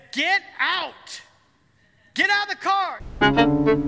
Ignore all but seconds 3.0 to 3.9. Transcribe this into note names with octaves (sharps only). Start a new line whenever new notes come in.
C#3 G#3
D3 A#3
A3